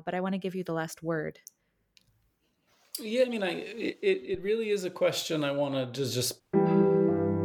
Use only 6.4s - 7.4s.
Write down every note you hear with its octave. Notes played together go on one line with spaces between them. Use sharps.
E3 G3 G4
E3
G2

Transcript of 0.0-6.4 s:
but I want to give you the last word. Yeah, I mean, I it, it really is a question I want to just